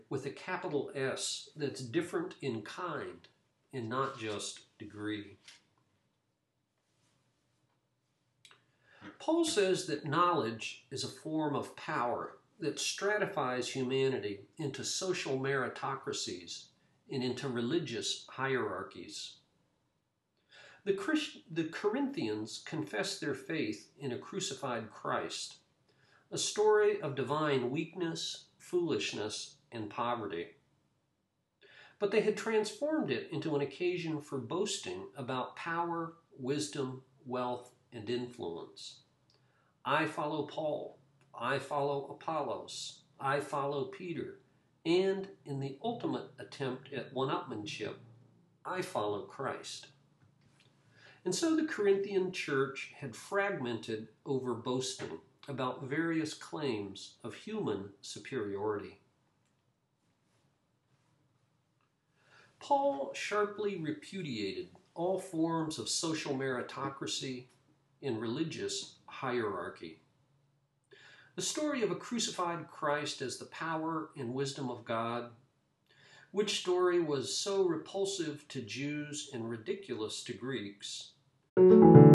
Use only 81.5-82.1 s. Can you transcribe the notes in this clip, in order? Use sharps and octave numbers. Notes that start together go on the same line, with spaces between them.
F#3
A3
E3
D3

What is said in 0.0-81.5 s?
with a capital S that's different in kind and not just degree. Paul says that knowledge is a form of power that stratifies humanity into social meritocracies and into religious hierarchies. The, Christ, the Corinthians confessed their faith in a crucified Christ, a story of divine weakness, foolishness, and poverty. But they had transformed it into an occasion for boasting about power, wisdom, wealth, and influence. I follow Paul. I follow Apollos. I follow Peter. And in the ultimate attempt at one upmanship, I follow Christ. And so the Corinthian church had fragmented over boasting about various claims of human superiority. Paul sharply repudiated all forms of social meritocracy and religious hierarchy. The story of a crucified Christ as the power and wisdom of God, which story was so repulsive to Jews and ridiculous to Greeks,